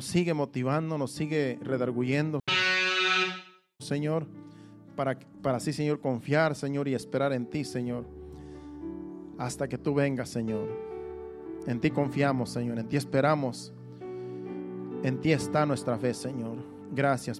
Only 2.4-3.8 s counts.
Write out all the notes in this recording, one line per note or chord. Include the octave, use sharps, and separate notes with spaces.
F#3